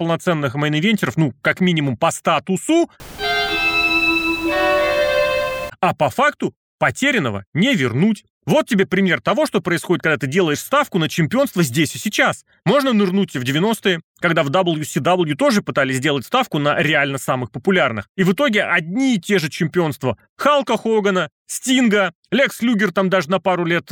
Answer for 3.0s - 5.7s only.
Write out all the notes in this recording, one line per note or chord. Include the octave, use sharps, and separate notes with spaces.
G#4 F5 G5
E4 E6
E4 F#4 D5
C5 F5